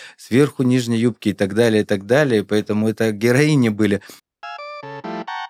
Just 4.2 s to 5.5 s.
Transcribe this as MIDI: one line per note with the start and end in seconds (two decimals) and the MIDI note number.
4.43 4.56 77
4.43 4.56 80
4.43 4.56 88
4.59 4.80 74
4.59 4.80 86
4.83 5.00 49
4.83 5.00 69
5.04 5.22 53
5.04 5.22 55
5.04 5.22 57
5.04 5.22 64
5.28 5.45 78
5.28 5.45 79
5.28 5.45 81
5.28 5.45 82
5.28 5.45 85